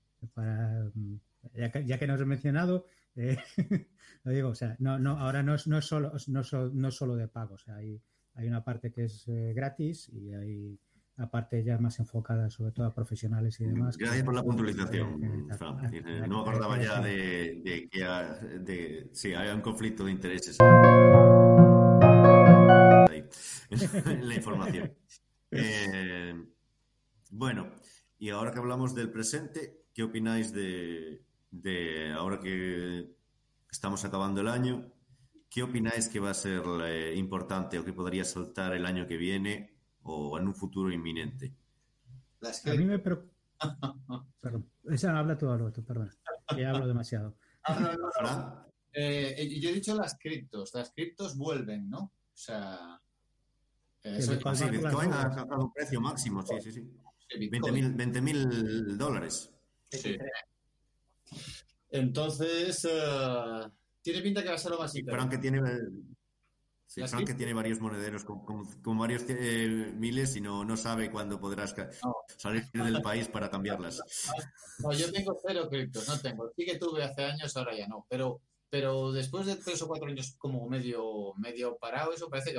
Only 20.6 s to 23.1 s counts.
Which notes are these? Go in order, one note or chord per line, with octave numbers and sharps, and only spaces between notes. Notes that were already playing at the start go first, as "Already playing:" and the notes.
Already playing: A#2 C5 D#5
F3
C#5
A#2
F3
A#2 D#5
C#5
F3 C#5
F#5
D#5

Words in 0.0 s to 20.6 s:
para ya que, ya que nos he mencionado eh, lo digo o sea no no ahora no es no es solo no, so- no es solo de pago o sea hay hay una parte que es eh, gratis y hay la parte ya más enfocada sobre todo a profesionales y demás Gracias por la puntualización, Fran. No me acordaba ya de, de que ha- de, sí, hay un conflicto de intereses